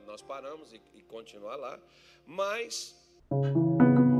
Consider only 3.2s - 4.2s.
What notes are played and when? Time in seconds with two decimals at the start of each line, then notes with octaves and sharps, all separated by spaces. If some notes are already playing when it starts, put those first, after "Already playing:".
3.31 C#3
3.55 E3
3.79 C#3 B3
3.96 B3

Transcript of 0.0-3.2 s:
nós paramos e, e continuar lá, mas